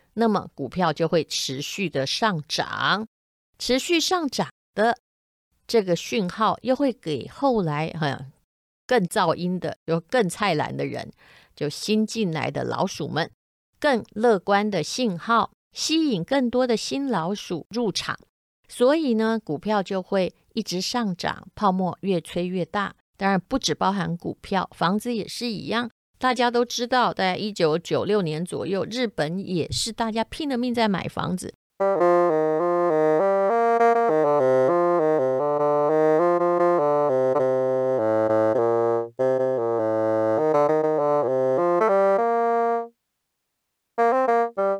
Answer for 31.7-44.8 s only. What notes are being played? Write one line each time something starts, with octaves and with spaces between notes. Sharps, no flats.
G3
D#3
F3
D#3
F3
D#3
G3
A#3
A#3
A#3
D#3
D3
C3
F3
D#3
C3
D3
D3
D#3
F3
F3
F3
D3
C3
D3
C3
A2
A2
C3
A#2
C3
C3
A#2
A2
D#3
D3
D#3
D#3
D3
A#2
C3
F3
A3
G3
A#3
A#3
C4
A#3
G3